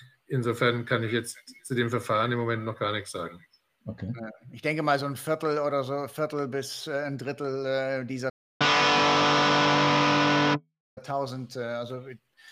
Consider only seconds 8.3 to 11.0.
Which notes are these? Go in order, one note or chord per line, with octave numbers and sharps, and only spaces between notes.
D3 B3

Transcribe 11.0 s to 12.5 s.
1000, äh, also